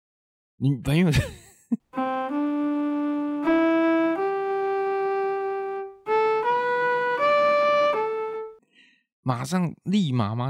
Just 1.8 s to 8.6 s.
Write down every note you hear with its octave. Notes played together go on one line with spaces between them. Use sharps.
C4
D4
E4
G4
A4
B4
D5
A4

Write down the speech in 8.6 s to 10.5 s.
马上立马吗？